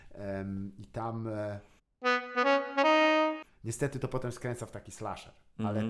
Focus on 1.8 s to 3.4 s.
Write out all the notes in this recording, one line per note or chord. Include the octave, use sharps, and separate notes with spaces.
B3
B3
C#4
C#4
D#4